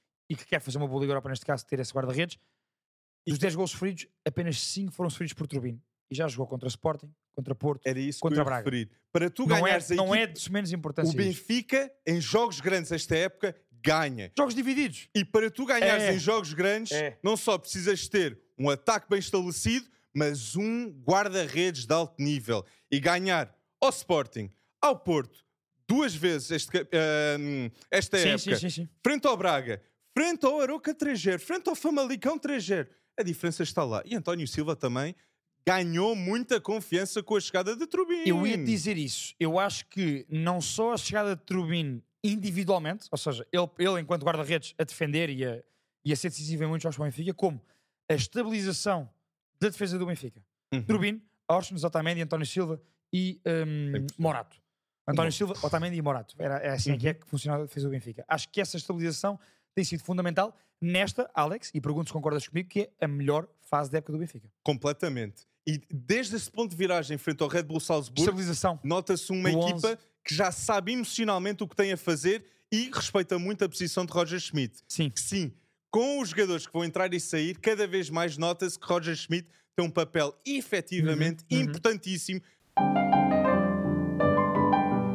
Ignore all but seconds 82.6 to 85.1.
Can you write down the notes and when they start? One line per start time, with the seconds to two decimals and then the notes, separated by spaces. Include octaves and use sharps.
82.77 D3 G3 C4 G5
82.96 F5
83.12 D3 G3 C4 G5
83.31 D#5
83.45 C5
83.48 F2 D3 G3 D5
83.84 F2 D3 G3
84.19 G2 D3 G#3 B3 D5
84.37 C6
84.55 G2 D3 G#3 B3 B5
84.73 G5
84.91 B2 G3 B3